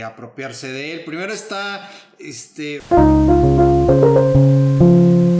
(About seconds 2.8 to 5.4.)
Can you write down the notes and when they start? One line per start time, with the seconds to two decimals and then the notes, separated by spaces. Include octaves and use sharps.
2.91 F4
2.97 C#2 D#4
3.28 F4
3.43 C#3
3.58 F4
3.88 C#3 C5
4.03 A#4
4.16 C5
4.35 C#3
4.80 F3